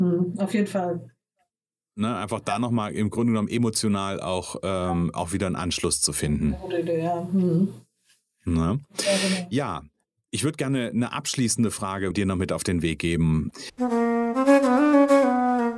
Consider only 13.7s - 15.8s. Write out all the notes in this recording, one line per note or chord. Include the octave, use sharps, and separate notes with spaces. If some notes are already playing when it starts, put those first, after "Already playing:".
B3
A#3
C4
C#4
C4
B3
D4
C#4
C#4
B3
A#3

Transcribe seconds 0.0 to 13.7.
mhm. Auf jeden Fall. Ne, einfach da nochmal im Grunde genommen emotional auch, ähm, auch wieder einen Anschluss zu finden. Ja, mhm. ne? Genau. ja ich würde gerne eine abschließende Frage dir noch mit auf den Weg geben.